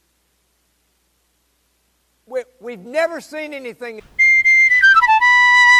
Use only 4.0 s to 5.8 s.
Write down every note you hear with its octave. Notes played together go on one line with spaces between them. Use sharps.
C7
C7
B6
G6
E6
B5
A5
B5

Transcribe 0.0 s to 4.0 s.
We, have never seen anything